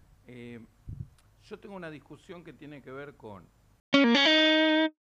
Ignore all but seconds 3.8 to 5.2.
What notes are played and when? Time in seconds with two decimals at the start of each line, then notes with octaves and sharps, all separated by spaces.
3.94 C#4
4.04 A#3
4.15 C#4
4.25 D#4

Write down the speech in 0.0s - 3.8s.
Eh, yo tengo una discusión que tiene que ver con,